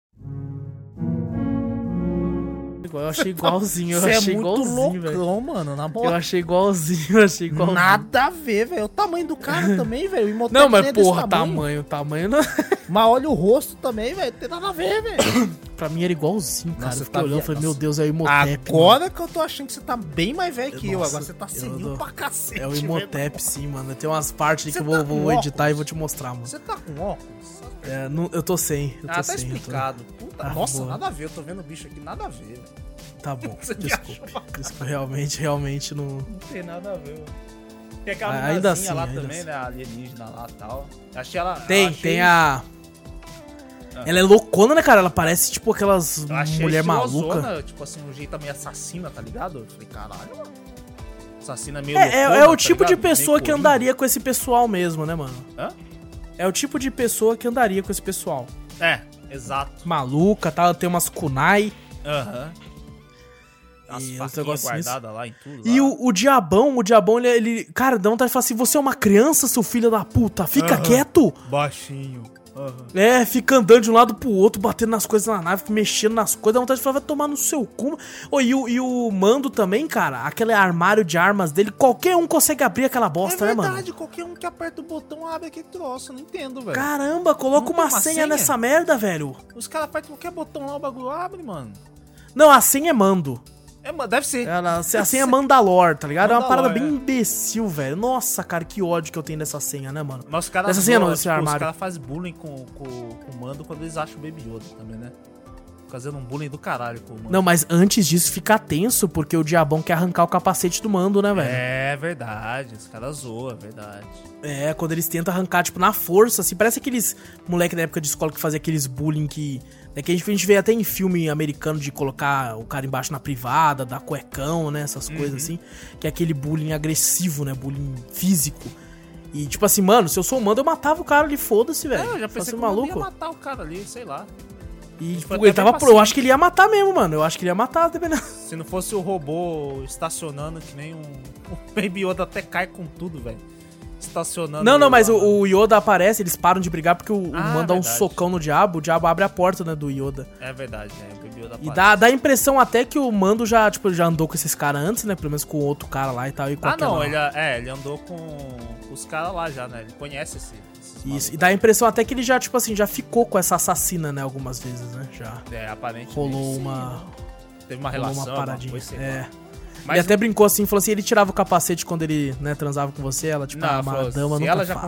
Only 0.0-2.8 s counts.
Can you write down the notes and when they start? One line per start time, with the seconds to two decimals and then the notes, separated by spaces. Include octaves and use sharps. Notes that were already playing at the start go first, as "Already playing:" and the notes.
0.17 G#1 C#3
0.95 D2 G2 A#2 E3 F3 A#3
1.29 A#1 A2 A#3 C#4
1.85 C2 F3 F#3 A3 C#4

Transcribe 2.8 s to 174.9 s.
igual- eu achei igualzinho, eu Você é achei muito igualzinho, velho. loucão, mano, na Eu moral. achei igualzinho, eu achei igualzinho. Nada a ver, velho. O tamanho do cara também, velho. O Imhotep Não, mas é porra, tamanho, tamanho não... Mas olha o rosto também, velho. Tem nada a ver, velho. pra mim era igualzinho, cara. Nossa, eu fiquei tá olhando e falei, nossa. meu Deus, é o Imhotep. Agora que eu tô achando que você tá bem mais velho que eu. Agora você tá eu senil dou- pra cacete. É o velho. Imhotep, sim, mano. Tem umas partes ali que eu vou, tá vou editar e vou te mostrar, mano. Você tá com óculos? É, não- eu tô sem, eu tô Ah, tá sem. eu tô- Ah, nossa, boa. nada a ver. Eu tô vendo o bicho aqui, nada a ver. Tá bom, desculpa. realmente, realmente não... Não tem nada a ver, mano. Tem aquela Ah, ainda assim, lá ainda também, assim. né? A alienígena lá e tal. Achei ela. Tem, achei- tem a... Ela é loucona, né, cara? Ela parece, tipo, aquelas mulher maluca. Tipo assim, um jeito meio assassina, tá ligado? Eu falei, caralho, mano. Assassina meio É, é, loucona, é o tá tipo de ligado? Meio pessoa que coringa. andaria com esse pessoal mesmo, né, mano? Hã? É o tipo de pessoa que andaria com esse pessoal. É, exato. Maluca, tá? Tem umas kunai. Aham. as E faquinhas negócios guardadas lá em tudo. E lá. o, o diabão, o diabão, ele, ele. Cara, dá vontade de falar assim: você é uma criança, seu filho da puta, fica quieto. Baixinho. É, fica andando de um lado pro outro, batendo nas coisas na nave, mexendo nas coisas, dá vontade de falar, vai tomar no seu cu. Ô, e, o, e o mando também, cara, aquele armário de armas dele, qualquer um consegue abrir aquela bosta, é né, mano? verdade, qualquer um que aperta o botão abre aquele troço, não entendo, velho. Caramba, coloca uma, uma senha, senha? nessa merda, velho. Os caras apertam qualquer botão lá, o bagulho abre, mano. Não, a senha é mando. É, mano, deve ser. Ela, a senha é Mandalor, tá ligado? é uma parada bem é. imbecil, velho. Nossa, cara, que ódio que eu tenho dessa senha, né, mano? Mas os caras Dessa senha não, desse tipo, Os armário. caras fazem bullying com, com, com o Mando quando eles acham o Baby Yoda também, né? Fazendo um bullying do caralho com o Mando. Não, mas antes disso fica tenso, porque o diabão quer arrancar o capacete do mando, né, velho? É verdade, os caras zoam, é verdade. É, quando eles tentam arrancar, tipo, na força, assim, parece aqueles moleque da época de escola que fazia aqueles bullying que. Né, que a gente, a gente vê até em filme americano de colocar o cara embaixo na privada, dar cuecão, né? Essas Uhum. coisas assim. Que é aquele bullying agressivo, né? Bullying físico. E tipo assim, mano, se eu sou humano, eu matava o cara ali, foda-se, velho. É, eu já Faço pensei que maluco. ia matar o cara ali, sei lá. E tipo, ele tava pro. Eu acho que ele ia matar mesmo, mano. Eu acho que ele ia matar, dependendo. Se não fosse o robô estacionando que nem um. O Baby Yoda até cai com tudo, velho. Estacionando. Não, não, mas lá, o, o Yoda aparece, eles param de brigar porque o, Ah, manda um verdade. socão no diabo, o diabo abre a porta, né, do Yoda. É verdade, é. O Baby Yoda E aparece. dá, dá a impressão até que o Mando já, tipo, já andou com esses caras antes, né? Pelo menos com o outro cara lá e tal. E Ah, não, ele, é, ele andou com, com os caras lá já, né? Ele conhece esse, Isso, e dá a impressão até que ele já, tipo assim, já ficou com essa assassina, né? Algumas vezes, né? Já É, aparentemente. rolou sim. uma, Teve uma rolou relação, uma paradinha. coisa, sei lá. É. Mas ele até brincou assim, falou assim, ele tirava o capacete quando ele, né, transava com você, ela, tipo, Não, ah, falou, uma dama se ela já fala.